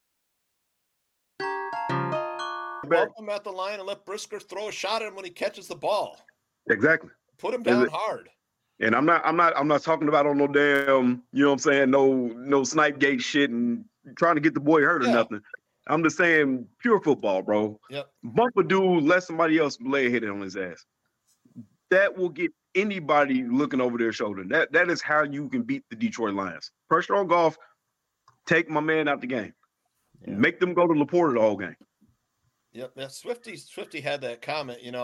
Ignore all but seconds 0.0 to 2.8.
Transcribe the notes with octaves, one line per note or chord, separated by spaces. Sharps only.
G4 A#5 C#6 G#6
F5 A5 A#5
C#3 F3 G3
F4 D#5
C#6 D6 F#6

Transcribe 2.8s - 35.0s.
bump him at the line and let Brisker throw a shot at him when he catches the ball. exactly. Put him down it- hard. And I'm not I'm not I'm not talking about on no damn, you know what I'm saying, no no snipe gate shit and trying to get the boy hurt or nothing. I'm just saying pure football, bro. Yep. Bump a dude, let somebody else lay a hit on his ass. That will get anybody looking over their shoulder. That that is how you can beat the Detroit Lions. Pressure on Goff, take my man out the game. Yeah. Make them go to Laporta the whole game. Yep. Yeah, Swifty Swifty had that comment. You know,